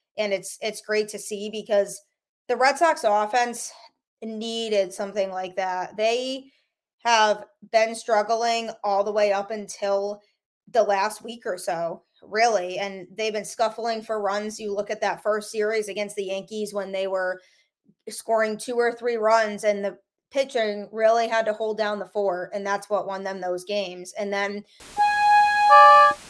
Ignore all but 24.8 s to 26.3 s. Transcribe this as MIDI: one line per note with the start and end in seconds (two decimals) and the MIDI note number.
24.99 26.10 80
25.71 26.07 74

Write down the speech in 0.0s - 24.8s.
And it's it's great to see because the Red Sox offense needed something like that. They have been struggling all the way up until the last week or so really. And they've been scuffling for runs. You look at that first series against the Yankees when they were scoring two or three runs, and the pitching really had to hold down the fort, and that's what won them those games. And then